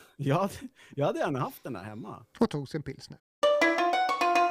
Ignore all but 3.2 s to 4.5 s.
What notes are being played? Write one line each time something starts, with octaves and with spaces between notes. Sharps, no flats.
D5
E4
F4
F#5
C#6
F4
F4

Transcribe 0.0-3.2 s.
jag, jag hade gärna haft den här hemma. Och tog sin pilsner.